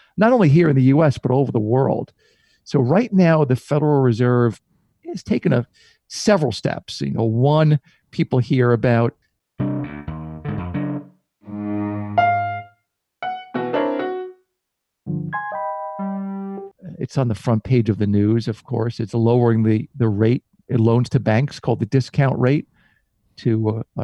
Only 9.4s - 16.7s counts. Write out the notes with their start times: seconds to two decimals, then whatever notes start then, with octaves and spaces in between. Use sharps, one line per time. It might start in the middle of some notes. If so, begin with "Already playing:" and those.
9.59 C3 G3 D4
9.83 D2
10.07 D#2
10.45 G#2 D3
10.57 F2
10.74 C#3 F#3 D4
11.46 G#2
12.18 F5
13.22 F#5
13.54 B2 E3 F#4
13.73 C4 D4 E4 A#4 C#5
13.99 F#4
15.06 G2 D3 F3
15.33 G#5 C6 G#6
15.52 D#5 G5 B5
15.99 G3
16.58 G4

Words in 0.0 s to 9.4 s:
not only here in the US, but all over the world. So right now, the Federal Reserve has taken a several steps. You know, one, people hear about